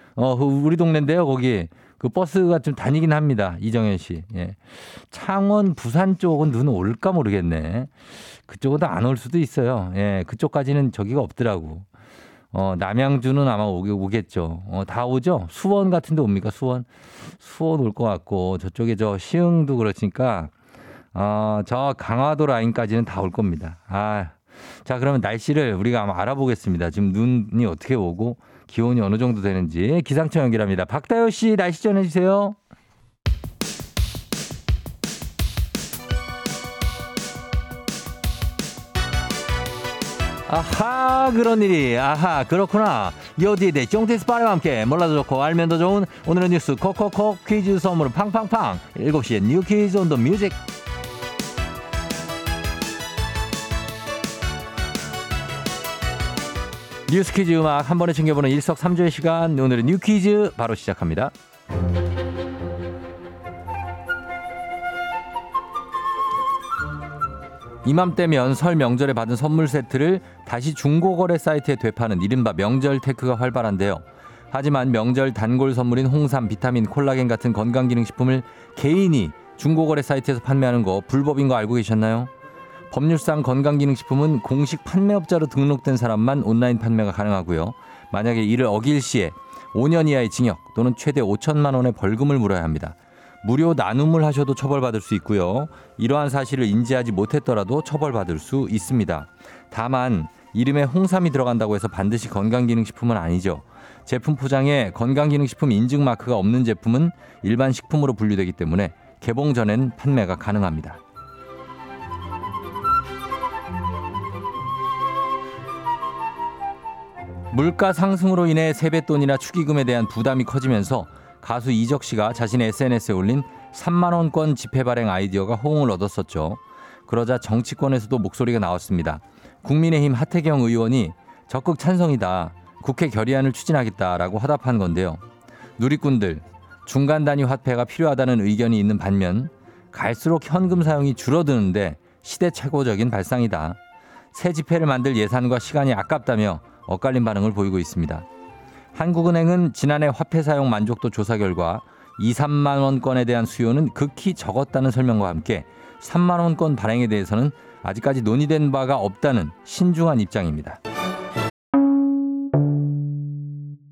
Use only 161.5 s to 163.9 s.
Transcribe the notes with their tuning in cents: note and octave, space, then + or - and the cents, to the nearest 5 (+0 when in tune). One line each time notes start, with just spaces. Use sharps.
C#4 +0
D3 -20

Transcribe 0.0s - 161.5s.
어그 우리 동네인데요 거기 그 버스가 좀 다니긴 합니다. 이정현 씨. 예. 창원 부산 쪽은 눈 올까 모르겠네. 그쪽은 안 올 수도 있어요. 예. 그쪽까지는 저기가 없더라고. 어, 남양주는 아마 오게, 오겠죠. 어, 다 오죠? 수원 같은 데 옵니까? 수원? 수원 올 것 같고, 저쪽에 저 시흥도 그렇으니까, 어, 저 강화도 라인까지는 다 올 겁니다. 아, 자, 그러면 날씨를 우리가 한번 알아보겠습니다. 지금 눈이 어떻게 오고, 기온이 어느 정도 되는지 기상청 연결합니다. 박다효 씨 날씨 전해주세요. 아하 그런 일이. 아하 그렇구나. 여디에 쫑테스 빠르와 함께 몰라도 좋고 알면 더 좋은 오늘의 뉴스 콕콕콕 퀴즈 선물 팡팡팡. 7시에 뉴 퀴즈 온 더 뮤직. 뉴스 퀴즈 음악 한 번에 챙겨보는 일석삼조의 시간. 오늘은 뉴 퀴즈 바로 시작합니다 이맘때면 설 명절에 받은 선물 세트를 다시 중고거래 사이트에 되파는 이른바 명절 테크가 활발한데요. 하지만 명절 단골 선물인 홍삼, 비타민, 콜라겐 같은 건강기능식품을 개인이 중고거래 사이트에서 판매하는 거 불법인 거 알고 계셨나요? 법률상 건강기능식품은 공식 판매업자로 등록된 사람만 온라인 판매가 가능하고요. 만약에 이를 어길 시에 5년 이하의 징역 또는 최대 5천만 원의 벌금을 물어야 합니다. 무료 나눔을 하셔도 처벌받을 수 있고요. 이러한 사실을 인지하지 못했더라도 처벌받을 수 있습니다. 다만 이름에 홍삼이 들어간다고 해서 반드시 건강기능식품은 아니죠. 제품 포장에 건강기능식품 인증 마크가 없는 제품은 일반 식품으로 분류되기 때문에 개봉 전엔 판매가 가능합니다. 물가 상승으로 인해 세뱃돈이나 축의금에 대한 부담이 커지면서 가수 이적 씨가 자신의 SNS에 올린 3만원권 지폐 발행 아이디어가 호응을 얻었었죠. 그러자 정치권에서도 목소리가 나왔습니다. 국민의힘 하태경 의원이 적극 찬성이다. 국회 결의안을 추진하겠다라고 화답한 건데요. 누리꾼들, 중간 단위 화폐가 필요하다는 의견이 있는 반면 갈수록 현금 사용이 줄어드는데 시대착오적인 발상이다. 새 지폐를 만들 예산과 시간이 아깝다며 엇갈린 반응을 보이고 있습니다. 한국은행은 지난해 화폐 사용 만족도 조사 결과 2, 3만 원권에 대한 수요는 극히 적었다는 설명과 함께 3만 원권 발행에 대해서는 아직까지 논의된 바가 없다는 신중한 입장입니다.